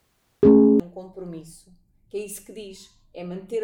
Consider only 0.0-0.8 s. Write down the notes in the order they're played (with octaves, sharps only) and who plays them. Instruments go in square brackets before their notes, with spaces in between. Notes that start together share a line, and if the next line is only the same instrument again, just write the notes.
[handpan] A3 C#4 G#4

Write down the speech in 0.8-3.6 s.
um compromisso que é isso que diz, é manter